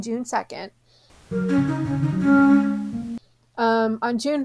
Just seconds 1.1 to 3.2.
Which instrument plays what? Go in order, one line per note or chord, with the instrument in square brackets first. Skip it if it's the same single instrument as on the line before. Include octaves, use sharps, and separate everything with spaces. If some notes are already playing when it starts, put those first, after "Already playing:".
[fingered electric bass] F#3 [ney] A#4
[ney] C#4
[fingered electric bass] C#3
[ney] D#4
[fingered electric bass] C#3 [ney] C#4
[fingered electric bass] D#3 [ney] D#4
[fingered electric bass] F#3
[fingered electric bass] G#3 [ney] C#4
[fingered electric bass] G#3
A#3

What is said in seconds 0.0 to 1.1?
June second.